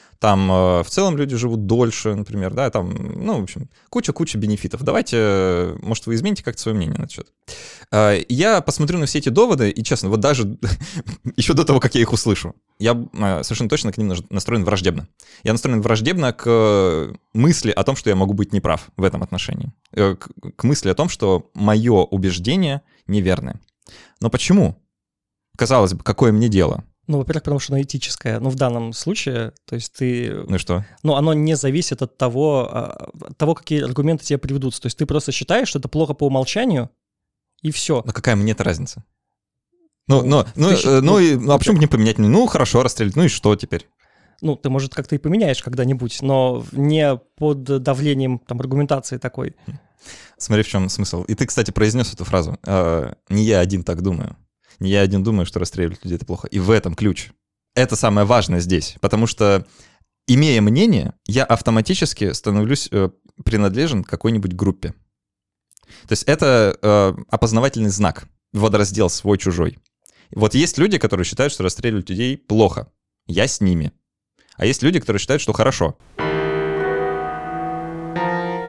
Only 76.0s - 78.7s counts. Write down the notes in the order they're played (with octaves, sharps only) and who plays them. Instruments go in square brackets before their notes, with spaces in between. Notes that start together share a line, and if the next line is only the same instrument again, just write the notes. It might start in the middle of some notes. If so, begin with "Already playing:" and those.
[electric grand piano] A1 D#3 B5 [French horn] G4
[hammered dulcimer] B3 F#4
[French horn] E3
[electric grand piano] F3 [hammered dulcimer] A#4 F5 A#5